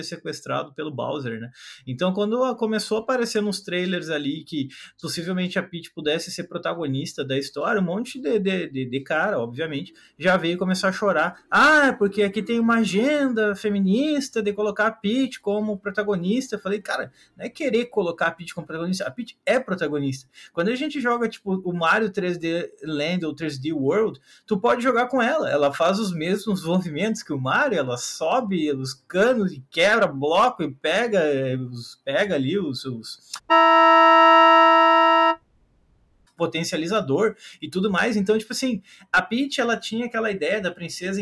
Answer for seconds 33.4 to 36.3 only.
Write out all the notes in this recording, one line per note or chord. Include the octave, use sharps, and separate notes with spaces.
E4 A#5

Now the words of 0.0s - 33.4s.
sequestrado pelo Bowser, né? Então, quando começou a aparecer nos trailers ali que possivelmente a Peach pudesse ser protagonista da história, um monte de, de, de, de cara, obviamente, já veio começar a chorar. Ah, porque aqui tem uma agenda feminista de colocar a Peach como protagonista. Eu falei, cara, não é querer colocar a Peach como protagonista, a Peach é protagonista. Quando a gente joga, tipo, o Mario 3D Land ou 3D World, tu pode jogar com ela, ela faz os mesmos movimentos que o Mario, ela sobe os canos e quebra bloco e pega, pega ali os, os